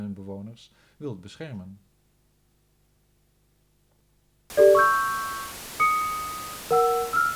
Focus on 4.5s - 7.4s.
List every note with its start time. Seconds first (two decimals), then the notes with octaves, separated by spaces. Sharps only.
4.57 G4 A4 D5
4.75 C#6 E6 G6
5.80 D#6 C#7
6.71 A#4 F#5 E6
7.13 E6 F6